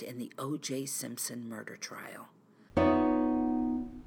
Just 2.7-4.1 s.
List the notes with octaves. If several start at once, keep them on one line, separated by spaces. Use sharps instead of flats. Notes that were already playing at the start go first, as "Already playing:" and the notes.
B3 D#4 F4 C#5 D5 E5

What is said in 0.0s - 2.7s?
in the O.J. Simpson murder trial.